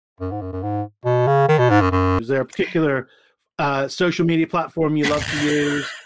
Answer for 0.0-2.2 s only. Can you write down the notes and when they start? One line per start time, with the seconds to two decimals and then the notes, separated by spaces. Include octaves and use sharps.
0.20 F#2
0.31 G#2
0.42 F#2
0.52 F#2
0.63 G#2
1.05 B2
1.27 C#3
1.48 D#3
1.59 B2
1.70 G#2
1.81 F#2
1.91 F#2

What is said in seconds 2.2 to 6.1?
Is there a particular uh, social media platform you love to use